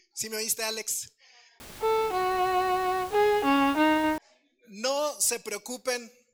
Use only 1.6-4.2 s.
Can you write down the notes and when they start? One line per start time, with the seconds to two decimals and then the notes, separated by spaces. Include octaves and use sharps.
1.81 A4
2.13 F#4
3.12 G#4
3.45 C#4
3.77 D#4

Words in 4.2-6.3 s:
No se preocupen